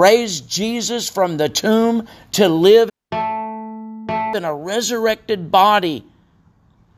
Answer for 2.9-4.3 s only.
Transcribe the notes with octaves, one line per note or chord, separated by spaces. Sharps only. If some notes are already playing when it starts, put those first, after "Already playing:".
A3
A3